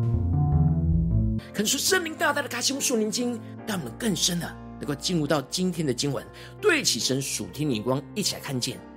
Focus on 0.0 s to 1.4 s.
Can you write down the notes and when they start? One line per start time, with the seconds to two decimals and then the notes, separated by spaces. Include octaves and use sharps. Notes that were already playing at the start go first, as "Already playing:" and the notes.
Already playing: A#2
0.14 F2
0.33 D3
0.52 E2
0.72 E3
0.92 A#1
1.11 A2